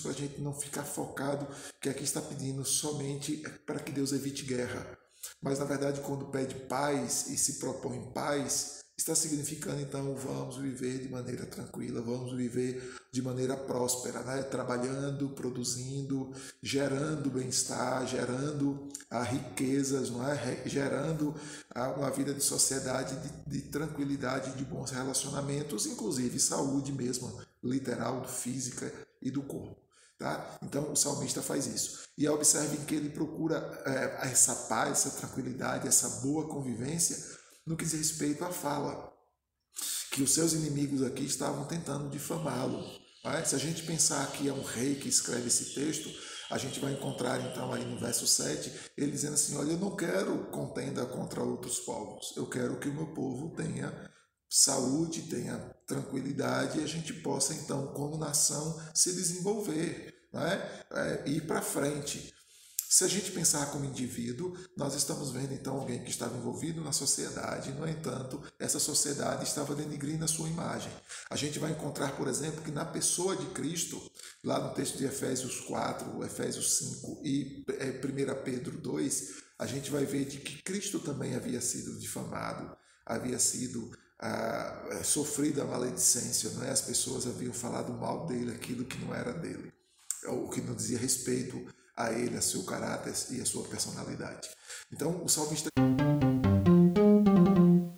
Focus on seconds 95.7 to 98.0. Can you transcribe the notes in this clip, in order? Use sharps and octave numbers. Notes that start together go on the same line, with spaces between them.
C3
D3
C3
G2
F3
G#3
G3
F3
G3
F3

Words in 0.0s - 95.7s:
para a gente não ficar focado que aqui está pedindo somente para que Deus evite guerra. Mas na verdade, quando pede paz e se propõe paz, está significando então vamos viver de maneira tranquila, vamos viver de maneira próspera, né? trabalhando, produzindo, gerando bem-estar, gerando a ah, riquezas, não é? gerando ah, uma vida de sociedade de, de tranquilidade, de bons relacionamentos, inclusive saúde mesmo, literal, física e do corpo. Tá? Então o salmista faz isso. E observem que ele procura é, essa paz, essa tranquilidade, essa boa convivência no que diz respeito à fala, que os seus inimigos aqui estavam tentando difamá-lo. É? Se a gente pensar que é um rei que escreve esse texto, a gente vai encontrar então aí no verso 7, ele dizendo assim: Olha, eu não quero contenda contra outros povos, eu quero que o meu povo tenha saúde, tenha tranquilidade e a gente possa então, como nação, se desenvolver, né? é, ir para frente. Se a gente pensar como indivíduo, nós estamos vendo então alguém que estava envolvido na sociedade, no entanto, essa sociedade estava denigrindo a sua imagem. A gente vai encontrar, por exemplo, que na pessoa de Cristo, lá no texto de Efésios 4, Efésios 5 e 1 é, Pedro 2, a gente vai ver de que Cristo também havia sido difamado, havia sido ah, sofrido a maledicência, não é? As pessoas haviam falado mal dele, aquilo que não era dele, o que não dizia respeito a ele, a seu caráter e a sua personalidade. Então, o salmista